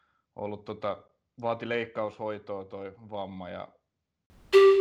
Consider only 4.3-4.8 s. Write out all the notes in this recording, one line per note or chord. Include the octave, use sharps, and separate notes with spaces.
G4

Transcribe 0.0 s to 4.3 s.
ollut tota, vaati leikkaushoitoa toi vamma, ja